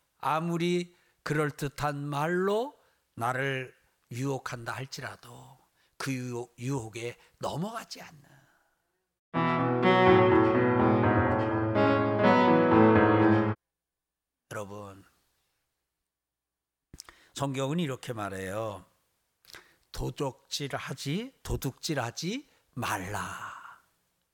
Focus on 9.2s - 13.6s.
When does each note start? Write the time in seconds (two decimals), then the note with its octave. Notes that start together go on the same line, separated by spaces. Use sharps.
9.35 B2 E3
9.59 B2
9.83 F#3
10.07 A2
10.32 A2
10.55 B2
10.79 A2 G#3
11.03 G#2
11.17 G#2
11.27 A2
11.51 A2
11.75 G#3 C#4
12.19 G#3
12.24 F#3 B3
12.48 E3
12.71 A2 A3
12.95 G#2
13.19 A2 G#3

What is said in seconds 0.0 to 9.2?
아무리 그럴듯한 말로 나를 유혹한다 할지라도 그 유혹, 유혹에 넘어가지 않는